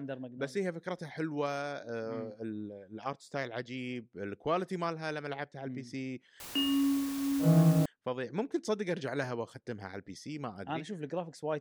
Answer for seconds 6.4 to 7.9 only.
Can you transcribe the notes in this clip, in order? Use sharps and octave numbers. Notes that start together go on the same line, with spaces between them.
C#4
D#3 E3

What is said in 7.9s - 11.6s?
فظيع. ممكن تصدق أرجع لها وأختمها على ال PC ما أنا ادري أشوف ال graphics وايد